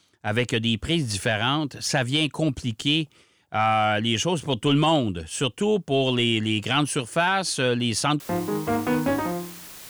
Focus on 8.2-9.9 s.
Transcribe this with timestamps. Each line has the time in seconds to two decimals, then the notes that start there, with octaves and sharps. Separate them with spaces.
8.29 G#2 F3
8.48 D#3 G#3
8.67 G#2 A#3
8.87 D#3 B3
9.06 G#2 C#4
9.18 D#4
9.25 F3